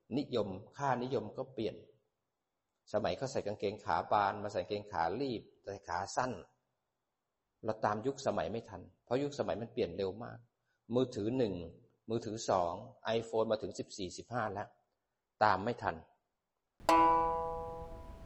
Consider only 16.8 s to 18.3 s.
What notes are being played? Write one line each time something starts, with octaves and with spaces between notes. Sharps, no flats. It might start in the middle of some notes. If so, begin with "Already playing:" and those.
E3